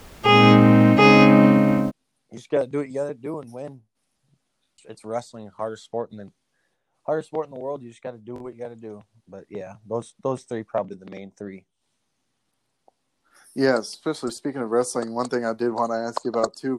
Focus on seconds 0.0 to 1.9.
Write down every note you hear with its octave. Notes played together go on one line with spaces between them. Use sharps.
A#2 G#3 C4 D#4 G#4
C#3 G#3 C4 D#4 G#4